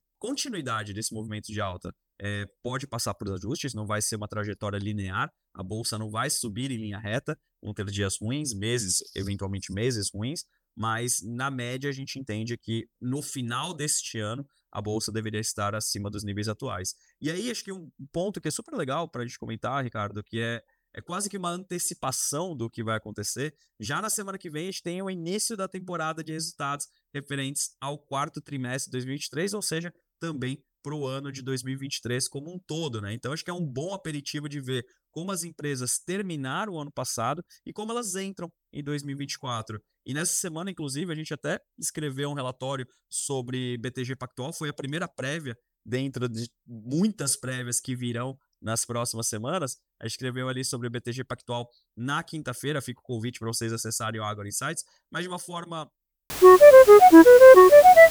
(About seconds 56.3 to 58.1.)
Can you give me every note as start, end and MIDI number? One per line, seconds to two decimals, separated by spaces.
56.42 56.55 66
56.60 56.72 74
56.72 56.82 72
56.87 57.00 68
57.00 57.07 78
57.12 57.21 64
57.25 57.39 71
57.40 57.53 72
57.56 57.70 66
57.71 57.82 74
57.84 57.92 78
57.96 58.04 76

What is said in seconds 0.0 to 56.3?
continuidade desse movimento de alta. É, pode passar por ajustes, não vai ser uma trajetória linear, a bolsa não vai subir em linha reta, vão ter dias ruins, meses, eventualmente meses ruins, mas na média a gente entende que no final deste ano a bolsa deveria estar acima dos níveis atuais. E aí acho que um ponto que é super legal para a gente comentar, Ricardo, que é, é quase que uma antecipação do que vai acontecer. Já na semana que vem a gente tem o início da temporada de resultados referentes ao quarto trimestre de 2023, ou seja, também para o ano de 2023 como um todo, né? Então acho que é um bom aperitivo de ver como as empresas terminaram o ano passado e como elas entram em 2024. E nessa semana, inclusive, a gente até escreveu um relatório sobre BTG Pactual, foi a primeira prévia dentro de muitas prévias que virão nas próximas semanas. A gente escreveu ali sobre BTG Pactual na quinta-feira, fica o convite para vocês acessarem o Agora Insights, mas de uma forma